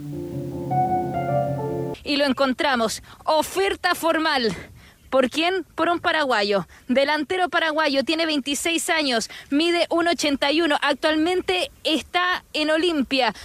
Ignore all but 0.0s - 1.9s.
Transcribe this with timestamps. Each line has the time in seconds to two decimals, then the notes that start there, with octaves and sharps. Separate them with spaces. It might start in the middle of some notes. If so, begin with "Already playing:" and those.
Already playing: D3
0.12 F2
0.32 C#3
0.51 F2
0.70 C#3 F#5
0.85 F#5
0.90 F2
1.09 F2 F5
1.28 C#3 D5
1.48 C#3
1.58 A4
1.67 F2